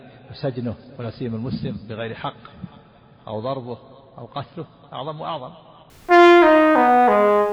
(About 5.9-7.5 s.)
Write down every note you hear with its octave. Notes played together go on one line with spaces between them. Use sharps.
F4
D#4
B3
G#3